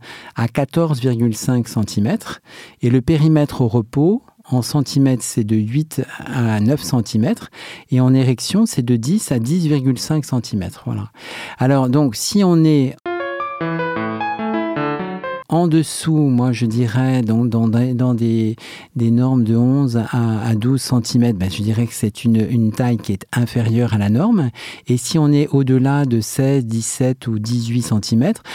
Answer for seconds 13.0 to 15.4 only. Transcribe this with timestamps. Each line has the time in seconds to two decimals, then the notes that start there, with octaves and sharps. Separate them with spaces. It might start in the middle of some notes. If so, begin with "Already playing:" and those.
13.06 F4
13.20 C#5
13.40 D6
13.61 E3
13.79 B4
13.96 A2
14.21 G#5
14.39 A3
14.54 E4
14.76 D3
14.99 F#3
15.24 C5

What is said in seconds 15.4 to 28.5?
en dessous, moi, je dirais, donc, dans, dans des, des, normes de 11 à, 12 cm, ben, je dirais que c'est une, une taille qui est inférieure à la norme. Et si on est au-delà de 16, 17 ou 18 cm,